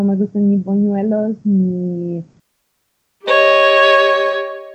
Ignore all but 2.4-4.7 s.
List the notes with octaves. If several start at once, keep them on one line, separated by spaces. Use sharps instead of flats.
G4 C#5 D#5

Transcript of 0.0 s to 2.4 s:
me gustan ni boñuelos, ni